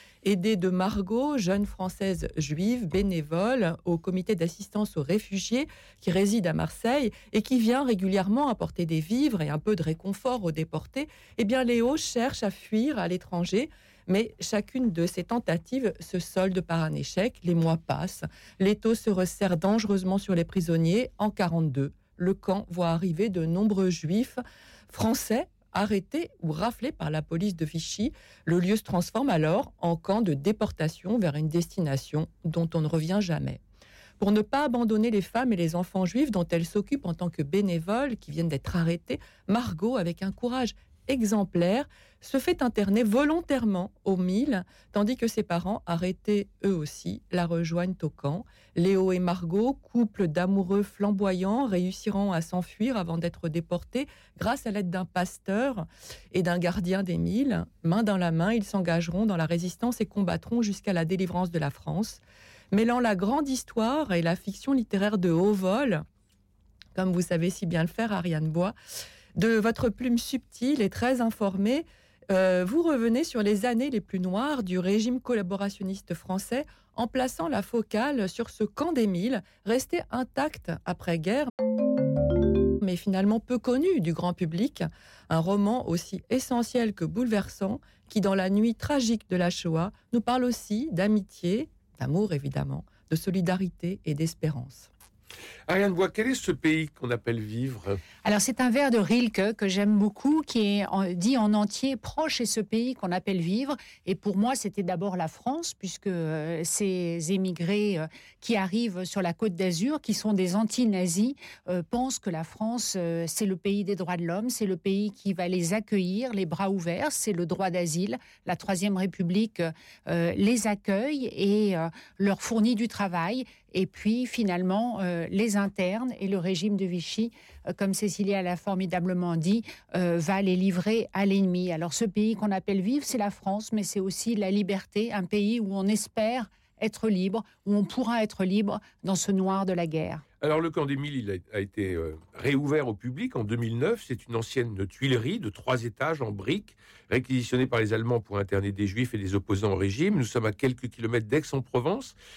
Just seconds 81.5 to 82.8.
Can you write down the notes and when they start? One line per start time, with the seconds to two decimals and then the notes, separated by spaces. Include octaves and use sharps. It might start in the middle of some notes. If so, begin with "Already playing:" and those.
81.59 A3 C5
81.78 C4 D5
81.98 D3 C5
82.16 D2 D5
82.30 F4
82.36 A3
82.42 G4
82.55 C4 G4